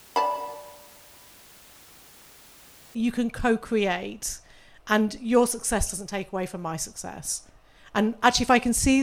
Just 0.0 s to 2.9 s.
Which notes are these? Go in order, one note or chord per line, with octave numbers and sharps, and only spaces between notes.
D5 A5 B5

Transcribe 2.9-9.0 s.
you can co create and your success doesn't take away from my success. And actually, if I can see